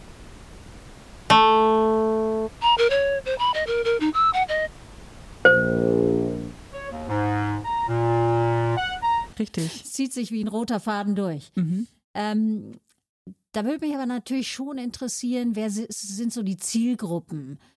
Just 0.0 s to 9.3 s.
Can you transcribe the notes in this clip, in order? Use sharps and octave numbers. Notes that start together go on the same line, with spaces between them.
A3
A#5
A#4
C#5
C5
B5
D#5
A#4
A#4
D#4
E6
F#5
D#5
A#1 C5
C#5
D#2
G#2
A#5
A#2
F#5
A#5